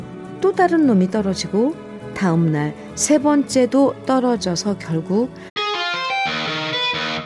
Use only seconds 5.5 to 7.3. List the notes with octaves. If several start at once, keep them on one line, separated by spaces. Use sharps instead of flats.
G#4
F4
C5
G5
D#2
D#3
B4
D#2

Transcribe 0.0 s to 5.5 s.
또 다른 놈이 떨어지고 다음날 세 번째도 떨어져서 결국